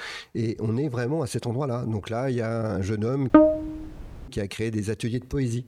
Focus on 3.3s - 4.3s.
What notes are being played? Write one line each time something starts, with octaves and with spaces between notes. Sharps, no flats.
D#4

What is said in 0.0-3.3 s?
Et on est vraiment à cet endroit-là. Donc là, il y a un jeune homme